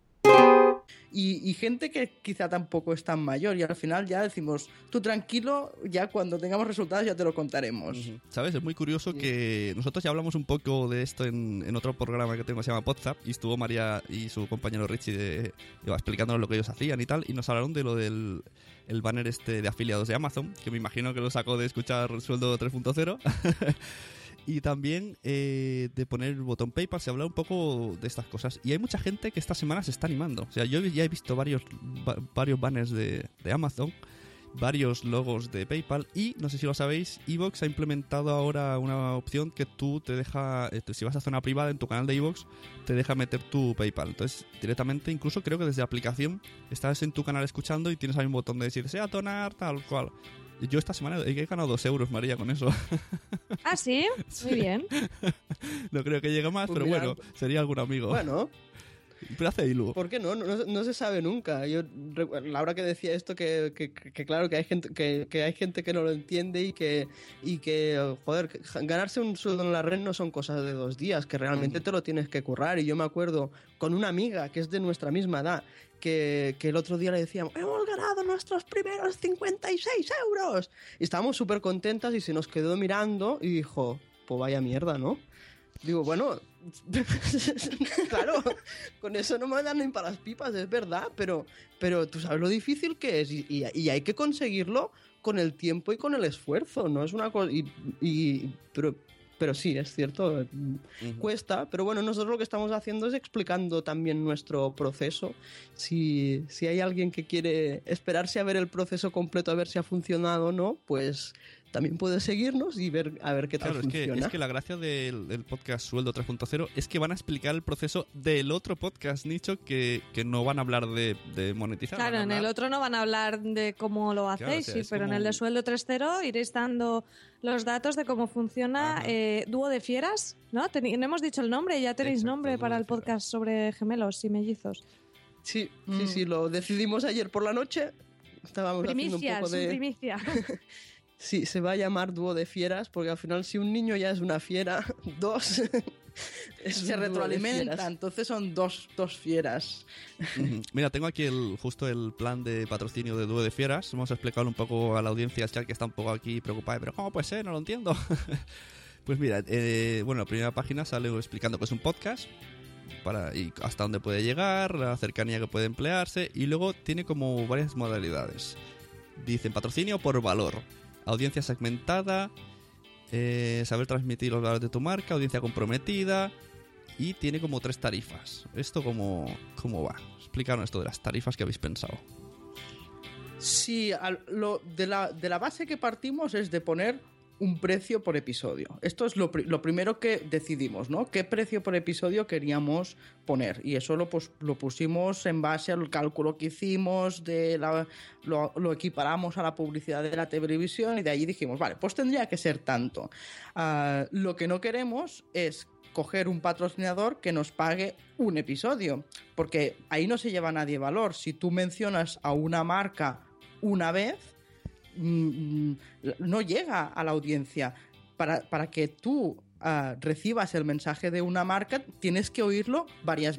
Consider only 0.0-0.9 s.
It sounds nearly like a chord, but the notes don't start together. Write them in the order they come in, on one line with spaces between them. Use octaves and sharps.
G#4 C5 G4 B3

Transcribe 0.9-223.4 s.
Y, y gente que quizá tampoco es tan mayor y al final ya decimos, tú tranquilo, ya cuando tengamos resultados ya te lo contaremos. ¿Sabes? Es muy curioso que nosotros ya hablamos un poco de esto en, en otro programa que tengo se llama WhatsApp y estuvo María y su compañero Richie de, explicándonos lo que ellos hacían y tal y nos hablaron de lo del el banner este de afiliados de Amazon que me imagino que lo sacó de escuchar sueldo 3.0 y también eh, de poner el botón PayPal se habla un poco de estas cosas. Y hay mucha gente que esta semana se está animando. O sea yo ya he visto varios va- varios banners de, de Amazon varios logos de PayPal y no sé si lo sabéis, Evox ha implementado ahora una opción que tú te deja, eh, si vas a zona privada en tu canal de Evox, te deja meter tu PayPal. Entonces, directamente, incluso creo que desde la aplicación estás en tu canal escuchando y tienes ahí un botón de decir, sea donar, tal cual. Yo esta semana he ganado dos euros, María, con eso. Ah, sí, muy bien. no creo que llegue más, Pues pero mira, bueno, sería algún amigo. Bueno, Pero hace ilu. ¿Por qué no? No, no- no se sabe nunca. Yo Laura que decía esto que, que- que claro que hay gente que, que hay gente que no lo entiende y que y que joder, ganarse un sueldo en la red no son cosas de dos días, que realmente te lo tienes que currar. Y yo me acuerdo con una amiga que es de nuestra misma edad que, que el otro día le decíamos hemos ganado nuestros primeros 56 euros y estábamos súper contentas y se nos quedó mirando y dijo pues vaya mierda, ¿no? Digo, bueno, claro, con eso no me dan ni para las pipas, es verdad, pero, pero tú sabes lo difícil que es y, y- y hay que conseguirlo con el tiempo y con el esfuerzo, no es una cosa... Y, y- pero, pero sí, es cierto, cuesta, pero bueno, nosotros lo que estamos haciendo es explicando también nuestro proceso. Si, si hay alguien que quiere esperarse a ver el proceso completo, a ver si ha funcionado o no, pues también puedes seguirnos y ver a ver qué tal Claro, es que, es que la gracia del, del podcast Sueldo 3.0 es que van a explicar el proceso del otro podcast nicho que, que no van a hablar de, de monetizar. Claro, en el otro no van a hablar de cómo lo Claro, hacéis, o sea, sí, pero en el de sueldo 3.0 iréis dando los datos de cómo funciona eh, Dúo de Fieras, ¿no? Teni- no hemos dicho el nombre, ya tenéis Exacto, nombre para el podcast sobre gemelos y mellizos. Sí, Mm. sí, sí, lo decidimos ayer por la noche. Estábamos haciendo un Primicia, poco de... un primicia. Sí, se va a llamar dúo de fieras, porque al final si un niño ya es una fiera, dos... Se retroalimenta, entonces son dos, dos fieras. Mira, tengo aquí el, justo el plan de patrocinio de Dúo de Fieras. Vamos a explicarlo un poco a la audiencia, chat que está un poco aquí preocupada. Pero ¿cómo puede ser? No lo entiendo. pues mira, eh, bueno, la primera página sale explicando que es un podcast para y hasta dónde puede llegar, la cercanía que puede emplearse y luego tiene como varias modalidades. Dicen patrocinio por valor, audiencia segmentada, eh, saber transmitir los valores de tu marca, audiencia comprometida y tiene como tres tarifas. ¿Esto cómo, cómo va? Explícanos esto de las tarifas que habéis pensado. Sí, lo, de, la, de la base que partimos es de poner un precio por episodio. Esto es lo, pri- lo primero que decidimos, ¿no? ¿Qué precio por episodio queríamos poner? Y eso lo, pusimos en base al cálculo que hicimos, de la, lo, lo equiparamos a la publicidad de la televisión y de allí dijimos, vale, pues tendría que ser tanto. Ah, lo que no queremos es coger un patrocinador que nos pague un episodio, porque ahí no se lleva nadie valor. Si tú mencionas a una marca una vez, mm, no llega a la audiencia. Para, para que tú ah, recibas el mensaje de una marca, tienes que oírlo varias